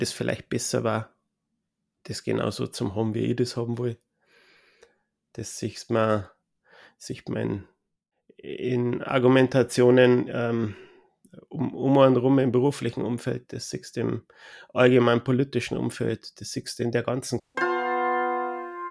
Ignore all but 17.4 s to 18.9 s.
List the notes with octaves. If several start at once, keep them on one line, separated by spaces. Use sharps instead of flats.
B3 F4 C5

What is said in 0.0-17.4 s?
das vielleicht besser war, das genauso zum haben, wie ich das haben will. Das sieht man, sieht man in, Argumentationen ähm, um, um und rum im beruflichen Umfeld, das siehst du im allgemeinen politischen Umfeld, das siehst du in der ganzen